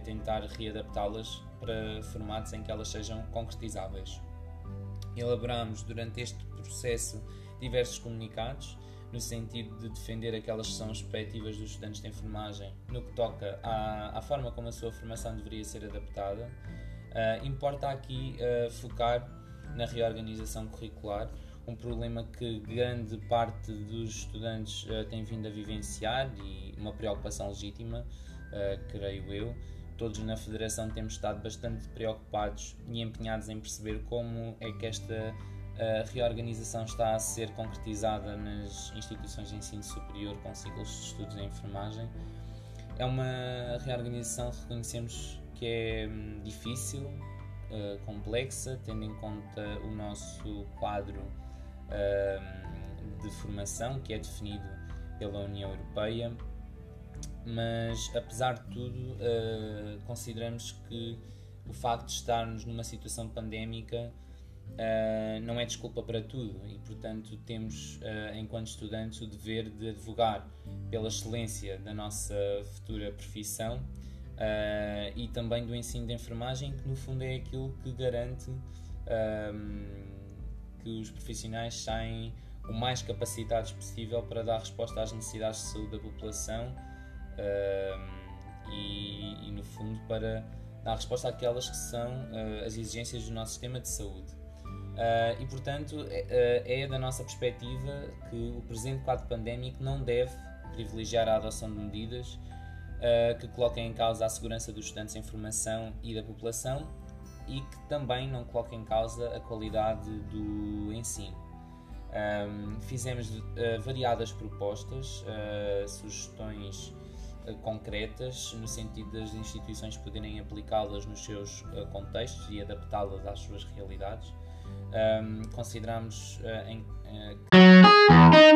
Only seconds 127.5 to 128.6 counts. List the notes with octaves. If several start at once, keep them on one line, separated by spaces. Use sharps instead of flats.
F#3
G#4
E2
D#4